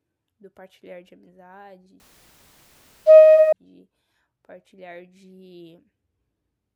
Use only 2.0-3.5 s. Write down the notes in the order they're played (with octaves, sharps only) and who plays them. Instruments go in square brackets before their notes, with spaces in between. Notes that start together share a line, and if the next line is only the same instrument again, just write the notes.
[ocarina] D#5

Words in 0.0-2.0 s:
do partilhar de amizade,